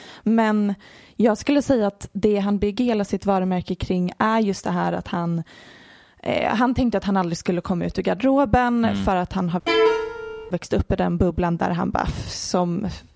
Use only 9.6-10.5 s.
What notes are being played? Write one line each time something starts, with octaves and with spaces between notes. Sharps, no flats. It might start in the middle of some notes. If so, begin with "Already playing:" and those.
E4 A4
A#4